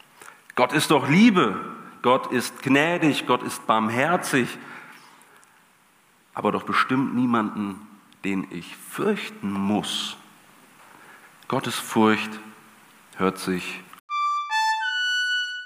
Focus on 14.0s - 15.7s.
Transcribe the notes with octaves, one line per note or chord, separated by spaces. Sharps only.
D6
A5
F#6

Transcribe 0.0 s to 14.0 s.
Gott ist doch Liebe, Gott ist gnädig, Gott ist barmherzig, aber doch bestimmt niemanden, den ich fürchten muss. Gottes Furcht hört sich